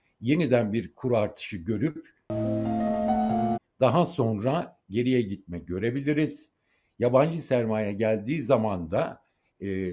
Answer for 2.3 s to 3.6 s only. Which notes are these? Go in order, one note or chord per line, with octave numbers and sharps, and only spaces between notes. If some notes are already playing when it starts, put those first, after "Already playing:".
Already playing: A2 A3 D#5
C4
A3 F5
D#5
A3
F5
A3 F#5
A#2 F5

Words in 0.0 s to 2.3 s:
yeniden bir kur artışı görüp